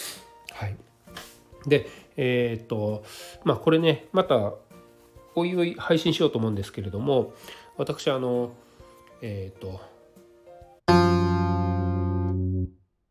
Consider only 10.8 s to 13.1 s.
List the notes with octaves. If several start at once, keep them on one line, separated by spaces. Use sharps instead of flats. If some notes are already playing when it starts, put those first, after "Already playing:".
F#2 F3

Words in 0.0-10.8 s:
はい、でえー、っとまあこれねまたおいおい配信しようと思うんですけれども私あのえー、っと